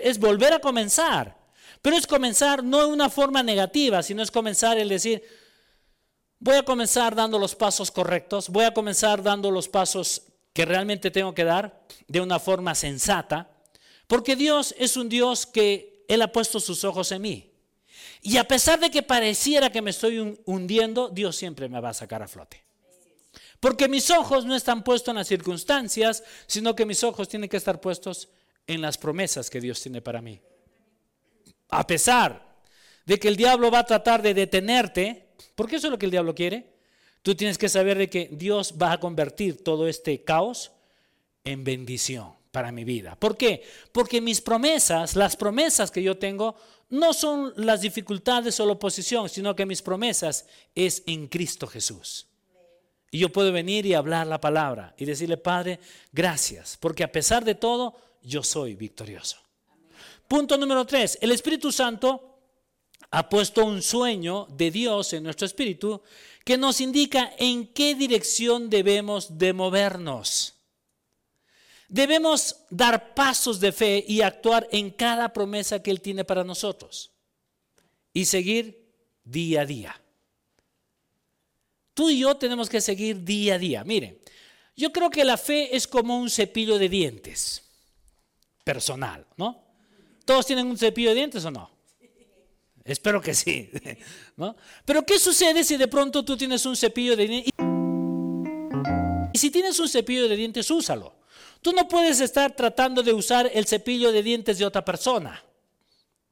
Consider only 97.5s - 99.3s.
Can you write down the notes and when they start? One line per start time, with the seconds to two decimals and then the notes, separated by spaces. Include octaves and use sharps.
97.59 F3 C4 E4
98.45 D#4
98.71 C#3 C4
98.85 F2 D4 F5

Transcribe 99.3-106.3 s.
Y si tienes un cepillo de dientes, úsalo. Tú no puedes estar tratando de usar el cepillo de dientes de otra persona.